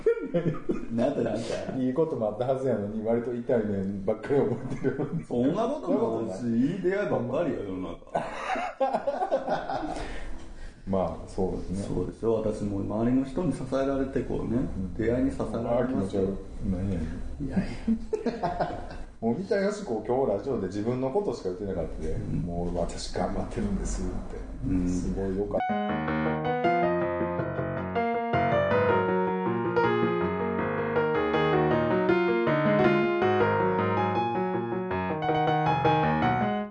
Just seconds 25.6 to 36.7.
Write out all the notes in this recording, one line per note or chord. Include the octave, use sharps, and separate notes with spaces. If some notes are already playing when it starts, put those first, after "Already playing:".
Already playing: F#5
G#3
D#2
D#2
D#3
B3 F#5
F3 F5
F2 D#5
F2
F3
F#1
F#1
F#2
A#3 F5
A#3
F#1 F5
F#1 D5
G#2 B4
F#3 A#4
F#3
F#3
A#2
F3
A#4
A#2 G#4
F3
F#2
A#3
G#1
A#3
D#3 A#4
D#2 G#4
D#3 G#4
D#2 F#4
A#2 D#4
F#3
F#3 F4
A#3
D3 D#4
G#3
F#4
G#3 F4
G#3
G#2 F#4
G#1 A#4
F#3
G#2
F#3 G#5
A#2 G#5
F#3
A#2
F#3
F#2
D#3
F#5
D#3
F#5
D#3 F#5
F1 G#5
D#3 G#5
D#2
B1 F#5
G#3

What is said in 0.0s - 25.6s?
れなんてなんて。いいこともあったはずやのに割と痛い面ばっかり覚えてる。そんなことないしいい出会いばっかりよ世の中まあそうですね。そうですよ。私も周りの人に支えられてこうね、出会いに支えあられますよあ気持ち悪い。何やねんいやいやもう三田よし子今日ラジオで自分のことしか言ってなかったで、もう私頑張ってるんですって、すごいよかった。